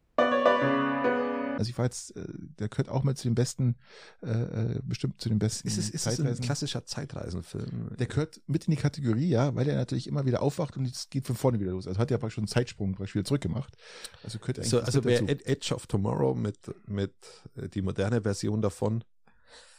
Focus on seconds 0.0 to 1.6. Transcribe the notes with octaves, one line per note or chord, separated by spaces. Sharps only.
B3 D5
C#5
B4 D5
C#3
B3